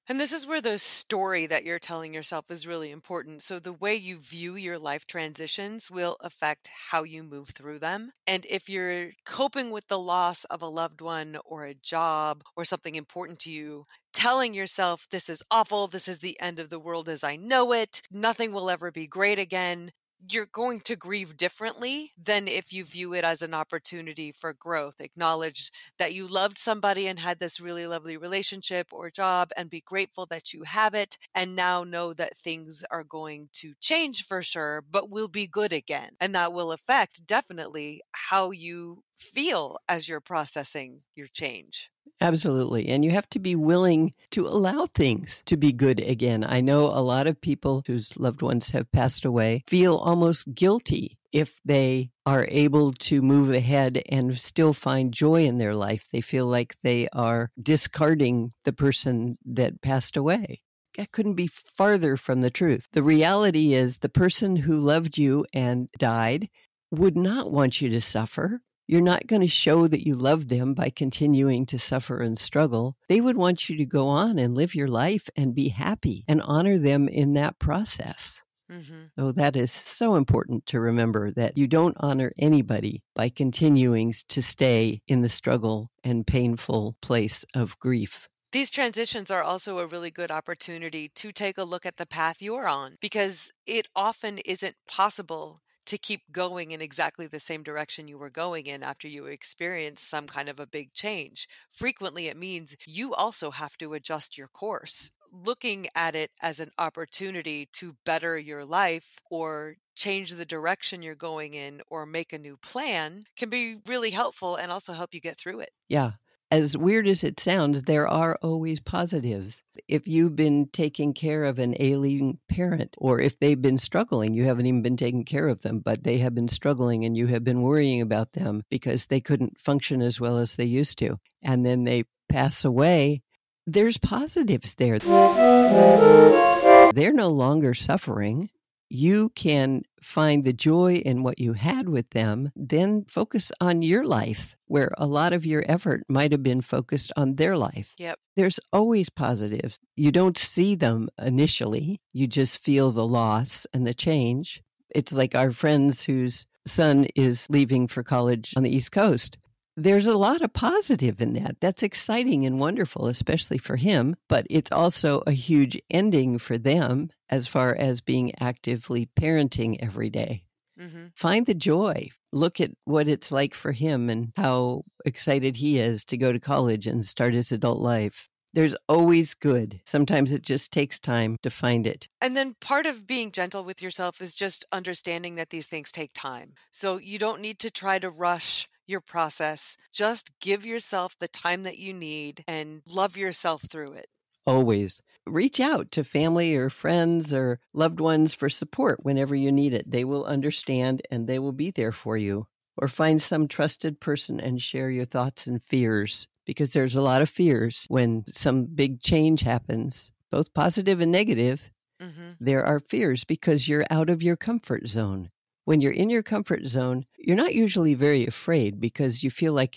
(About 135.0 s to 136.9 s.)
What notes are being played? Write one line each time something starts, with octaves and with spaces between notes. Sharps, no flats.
G3 F4
B3 E5
F3 G3 G#3
D#3 G#3 A4 A#4
F4 C#5
E4 G4 C5 D5 F5